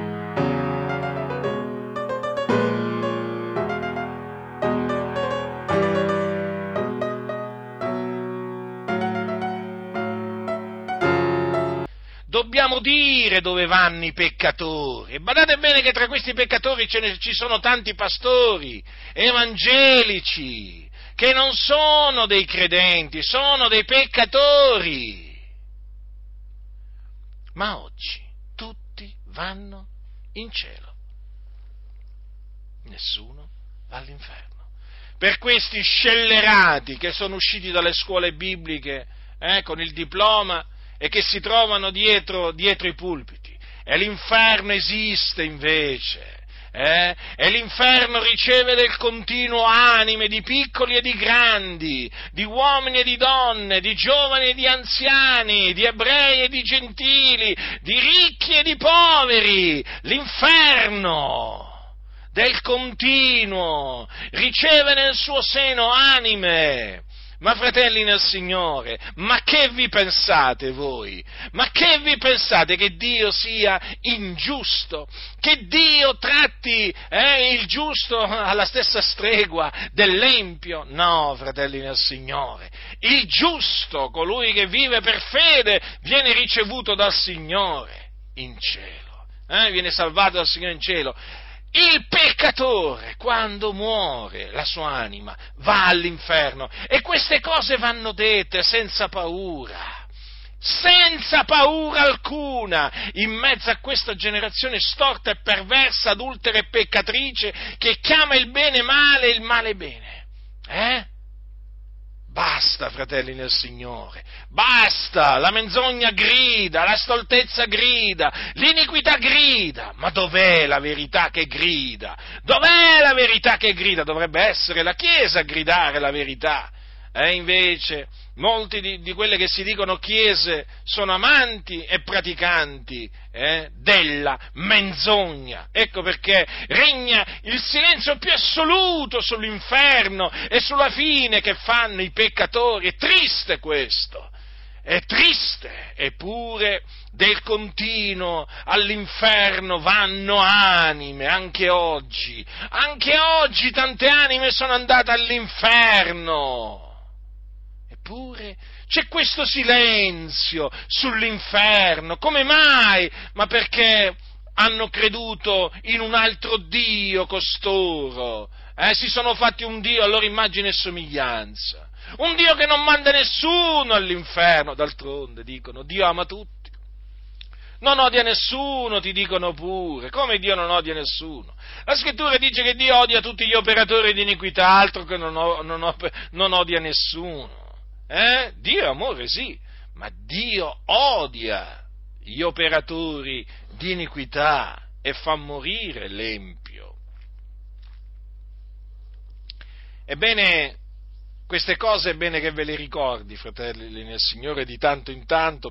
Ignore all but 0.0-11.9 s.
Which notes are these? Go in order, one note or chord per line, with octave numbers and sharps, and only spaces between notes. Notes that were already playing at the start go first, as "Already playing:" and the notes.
Already playing: G#2 E3 G#3
E2 C#3 F#3
F5
F5
E5
B4
B2 G#3 C#5
D5
C5
D5
C#5
A#2 F3 G#3 B4
C#5
E2 B2 G#3 E5
F5
F5
F5
E2 B2 G#3 D#5
D5
C#5
C5
C#5
G2 E3 G3 D5
D5
C#5
D5
B2 G#3 D#5
D#5
D#5
B2 F#3 E5
A2 F#3 F5
F#5
F5
E5
F#5
A2 F#3 F5
E5
F#5
F#2 C#3 F3 F5
E5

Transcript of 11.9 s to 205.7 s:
dobbiamo dire dove vanno i peccatori. E badate bene che tra questi peccatori ne, ci sono tanti pastori evangelici che non sono dei credenti, sono dei peccatori. Ma oggi tutti vanno in cielo, nessuno va all'inferno. Per questi scellerati che sono usciti dalle scuole bibliche eh, con il diploma e che si trovano dietro, dietro i pulpiti. E l'inferno esiste invece. Eh? E l'inferno riceve del continuo anime di piccoli e di grandi, di uomini e di donne, di giovani e di anziani, di ebrei e di gentili, di ricchi e di poveri. L'inferno del continuo riceve nel suo seno anime ma fratelli nel Signore, ma che vi pensate voi? Ma che vi pensate che Dio sia ingiusto? Che Dio tratti eh, il giusto alla stessa stregua dell'empio? No, fratelli nel Signore. Il giusto, colui che vive per fede, viene ricevuto dal Signore in cielo. Eh, viene salvato dal Signore in cielo il peccatore, quando muore, la sua anima va all'inferno e queste cose vanno dette senza paura senza paura alcuna, in mezzo a questa generazione storta e perversa, adultera e peccatrice, che chiama il bene male e il male bene. Eh? Basta, fratelli nel Signore, basta, la menzogna grida, la stoltezza grida, l'iniquità grida, ma dov'è la verità che grida? Dov'è la verità che grida? Dovrebbe essere la Chiesa a gridare la verità. E invece molti di, di, quelle che si dicono chiese sono amanti e praticanti eh, della menzogna. Ecco perché regna il silenzio più assoluto sull'inferno e sulla fine che fanno i peccatori. È triste questo. È triste, eppure del continuo all'inferno vanno anime, anche oggi. Anche oggi tante anime sono andate all'inferno. Eppure c'è questo silenzio sull'inferno. Come mai? Ma perché hanno creduto in un altro Dio costoro? Eh, si sono fatti un Dio a loro immagine e somiglianza. Un Dio che non manda nessuno all'inferno. D'altronde dicono, Dio ama tutti. Non odia nessuno, ti dicono pure. Come Dio non odia nessuno? La scrittura dice che Dio odia tutti gli operatori di iniquità, altro che non, non, non odia nessuno. Eh? Dio è amore, sì, ma Dio odia gli operatori di iniquità e fa morire l'empio. Ebbene, queste cose è bene che ve le ricordi, fratelli nel Signore, di tanto in tanto,